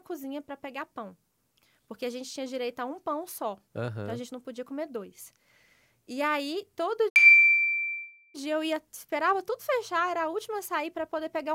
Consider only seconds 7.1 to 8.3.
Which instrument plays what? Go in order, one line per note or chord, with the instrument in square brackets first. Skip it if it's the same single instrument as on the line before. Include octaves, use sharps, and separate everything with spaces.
[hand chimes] D7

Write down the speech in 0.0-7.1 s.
cozinha para pegar pão. Porque a gente tinha direito a um pão só. Uhum. Então a gente não podia comer dois. E aí, todo